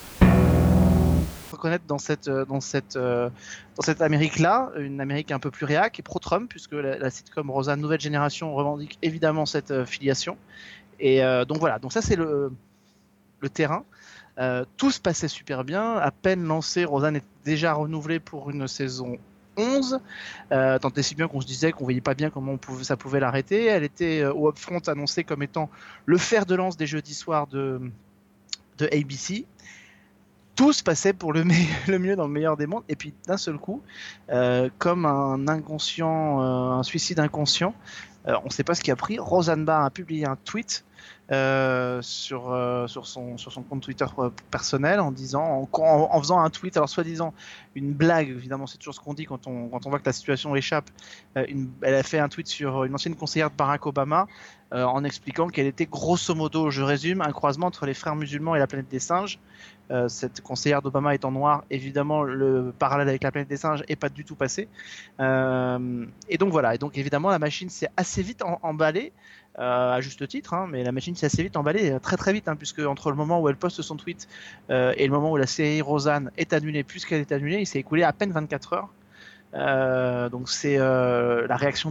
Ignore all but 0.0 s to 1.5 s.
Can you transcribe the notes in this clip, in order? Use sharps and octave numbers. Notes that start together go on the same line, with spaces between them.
B1 E2 F#3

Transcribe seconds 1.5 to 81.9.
reconnaître dans cette dans cette cette Amérique-là, une Amérique un peu plus réac et pro-Trump, puisque la, sitcom Rosa Nouvelle Génération revendique évidemment cette filiation. Et donc voilà, donc ça c'est le le terrain. Euh, tout se passait super bien. À peine lancé, Rosanne est déjà renouvelée pour une saison 11. Euh, tant et si bien qu'on se disait qu'on voyait pas bien comment ça pouvait l'arrêter. Elle était euh, au upfront annoncée comme étant le fer de lance des jeudis soirs de, de ABC. Tout se passait pour le, mieux dans le meilleur des mondes. Et puis d'un seul coup, comme un inconscient, un suicide inconscient, on ne sait pas ce qui a pris. Roseanne Barr a publié un tweet euh, sur, euh, sur, son, compte Twitter euh, personnel en disant, en, faisant un tweet, alors soi-disant une blague, évidemment c'est toujours ce qu'on dit quand on, quand on voit que la situation échappe, elle a fait un tweet sur une ancienne conseillère de Barack Obama en expliquant qu'elle était grosso modo, je résume, un croisement entre les frères musulmans et la planète des singes. Cette conseillère d'Obama étant noire, évidemment le parallèle avec la planète des singes est pas du tout passé. Et donc voilà, et donc évidemment la machine s'est assez vite emballée à juste titre, hein, mais la machine s'est assez vite emballée, euh, très très vite, hein, puisque entre le moment où elle poste son tweet euh, et le moment où la série Rosanne est annulée, puisqu'elle est annulée, il s'est écoulé à peine 24 heures. Euh, donc c'est euh, la réaction